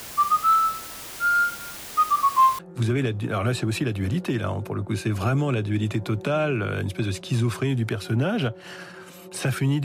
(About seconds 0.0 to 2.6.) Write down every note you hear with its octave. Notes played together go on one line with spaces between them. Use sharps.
D6
D#6
E6
F6
D#6
D6
C#6
C6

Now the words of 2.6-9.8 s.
Vous avez la, alors là, c'est aussi la dualité. Là, pour le coup, c'est vraiment la dualité totale, une espèce de schizophrénie du personnage symphonies.